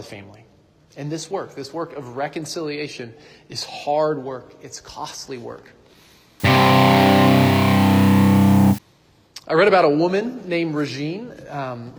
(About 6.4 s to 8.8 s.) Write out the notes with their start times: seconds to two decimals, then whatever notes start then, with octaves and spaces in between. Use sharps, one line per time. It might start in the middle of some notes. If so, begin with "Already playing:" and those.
6.44 G2 C3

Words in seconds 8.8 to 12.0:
I read about a woman named Regine. Um,